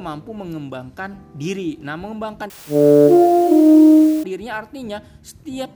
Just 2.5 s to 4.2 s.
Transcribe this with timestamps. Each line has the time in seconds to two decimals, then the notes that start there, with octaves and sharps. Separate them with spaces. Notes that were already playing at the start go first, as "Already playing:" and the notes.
2.70 D3
3.09 F4
3.50 D#4